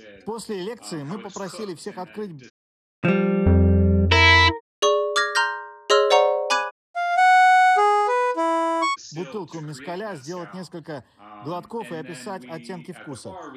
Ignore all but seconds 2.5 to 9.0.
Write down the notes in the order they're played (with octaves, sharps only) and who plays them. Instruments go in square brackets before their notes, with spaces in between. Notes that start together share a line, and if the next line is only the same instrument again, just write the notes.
[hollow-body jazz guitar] F3 G3
[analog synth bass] F2
[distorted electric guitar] E4 [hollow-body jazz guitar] A#4
[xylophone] G#4 D5 C#6
D6 F6 G#6 A#6
A#5 C6 F6 G6 A#6
G#4 C#5 D#5 C6 E6 F6
C5 D5 F#5 A#5 C#6
G#5 B5 D6 F#6 G#6 D#7
[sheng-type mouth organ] F5
F#5
G#4
B4
E4
C#6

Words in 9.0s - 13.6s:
бутылку мискаля, сделать несколько глотков и описать оттенки вкуса.